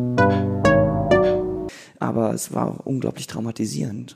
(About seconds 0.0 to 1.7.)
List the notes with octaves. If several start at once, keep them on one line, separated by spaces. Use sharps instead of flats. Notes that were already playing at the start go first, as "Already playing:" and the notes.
Already playing: B2
G2 B4
G#1 C#5
F#3 D5